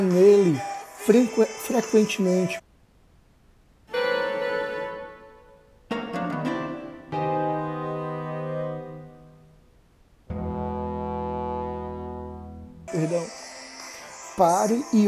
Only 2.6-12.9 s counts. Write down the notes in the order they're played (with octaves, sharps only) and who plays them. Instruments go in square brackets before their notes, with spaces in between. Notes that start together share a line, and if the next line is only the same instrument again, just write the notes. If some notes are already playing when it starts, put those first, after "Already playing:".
[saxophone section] A#3 C4 B4 [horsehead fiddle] A4 C#5
[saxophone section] B4
[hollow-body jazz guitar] A3 A#3 A#4 C#5 F5
F3 F#3 D4
D#3 B3
C4 D4 E4 G4 D5
[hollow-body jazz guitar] D#3 [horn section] B3 [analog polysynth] G4 C5 D#5 [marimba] G#5
[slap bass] E2 G#3 [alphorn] B2